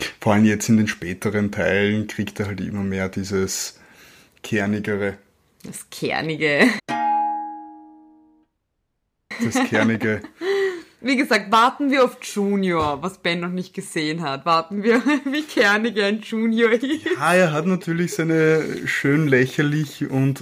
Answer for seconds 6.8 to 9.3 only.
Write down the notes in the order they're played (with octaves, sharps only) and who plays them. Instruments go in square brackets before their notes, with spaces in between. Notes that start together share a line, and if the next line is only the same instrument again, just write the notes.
[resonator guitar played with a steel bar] A#3 D#4 F5 G#5